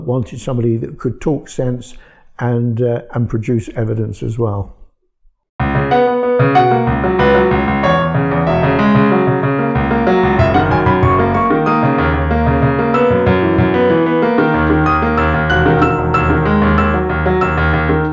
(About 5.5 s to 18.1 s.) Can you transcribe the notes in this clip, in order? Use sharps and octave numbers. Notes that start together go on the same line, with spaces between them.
C#2
C#3
B3 F#5
B3
B3
C#3
B2 F#5
A#3
C#2
F#3
C#2 B4
F#3
C#2
C#2
E2 C#5
E2
C#3
E2
E1 E5
C#3
G#3
C#3
F#3
C#3
C#3
A#3
C#2
A#3
F#3
C#2
F#1 E5
D#3 F#5
F#2 G#5
F#2 B5
F#1 C#6
A#3
A#3 C#6
D#3
A#3 D#6
C#3
D#2
D#2
A#3
C#3
C#3
A#3
B3 E6
F#2
F#2
E3
F#2
B3
E3
B3
A#3
D#3
D#2
D#3
D#2 D#6
A#3
D#2 E6
D#2
E1 F#6
D#3
D#3 E6
E1
D#2 E6
D#3
G#3
D#2
D#2 E6
F#3
D#2
F#3
D#2 E6
D#2
D#2
D#3